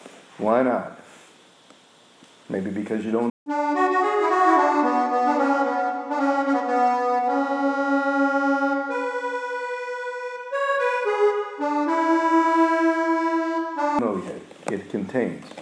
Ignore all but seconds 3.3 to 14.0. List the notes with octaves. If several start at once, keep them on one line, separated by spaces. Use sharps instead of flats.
D4
F#4
F#4
G#4
E4
F#4
E4
D4
B3
B3
D4
C#4
B3
D4
C#4
C#4
B3
B3
B3
C#4
B4
C#5
B4
G#4
D4
E4
D4